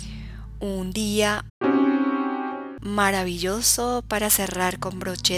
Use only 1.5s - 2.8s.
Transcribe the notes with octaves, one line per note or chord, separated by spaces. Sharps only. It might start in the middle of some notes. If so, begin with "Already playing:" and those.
C4 C#4 D#4 F#4 G4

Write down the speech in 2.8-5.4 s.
maravilloso para cerrar con broche